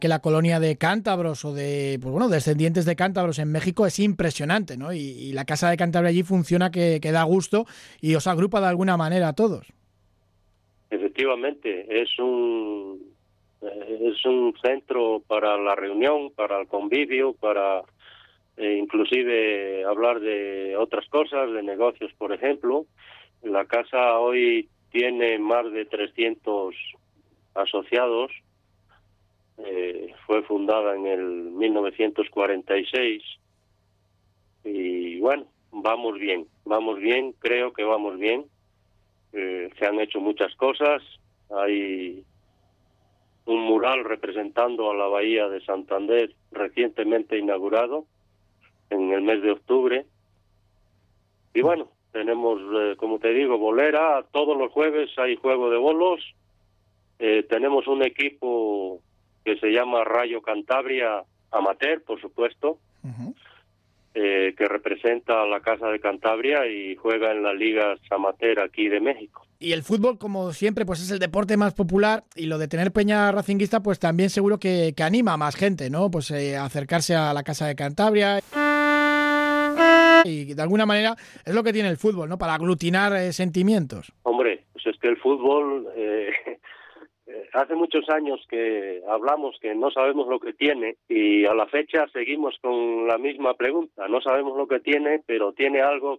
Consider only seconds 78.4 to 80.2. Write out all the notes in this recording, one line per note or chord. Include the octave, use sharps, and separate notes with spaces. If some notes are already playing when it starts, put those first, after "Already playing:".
D4
E4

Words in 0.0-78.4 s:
que la colonia de cántabros o de, pues bueno, descendientes de cántabros en México es impresionante, ¿no? Y, la casa de Cantabria allí funciona que, da gusto y os agrupa de alguna manera a todos. Efectivamente, es un es un centro para la reunión, para el convivio, para eh, inclusive hablar de otras cosas, de negocios, por ejemplo. La casa hoy tiene más de 300 asociados. Eh, fue fundada en el 1946 y bueno, vamos bien, vamos bien, creo que vamos bien. Eh, se han hecho muchas cosas. Hay un mural representando a la bahía de Santander recientemente inaugurado en el mes de octubre. Y bueno, tenemos, eh, como te digo, bolera, todos los jueves hay juego de bolos, eh, tenemos un equipo que se llama Rayo Cantabria Amateur, por supuesto, eh, que representa a la Casa de Cantabria y juega en las ligas amateur aquí de México. Y el fútbol, como siempre, pues es el deporte más popular y lo de tener peña racinguista, pues también seguro que, anima a más gente, ¿no? Pues eh, acercarse a la Casa de Cantabria